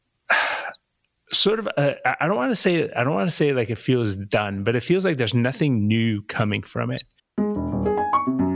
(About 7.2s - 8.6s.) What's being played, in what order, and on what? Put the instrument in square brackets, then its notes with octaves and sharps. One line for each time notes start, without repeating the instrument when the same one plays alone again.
[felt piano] G#3
E1
D#1
G#4
G#5
C#6
C3
F#2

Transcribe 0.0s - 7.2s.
sort of uh, I don't want to say I don't want to say like it feels done, but it feels like there's nothing new coming from it.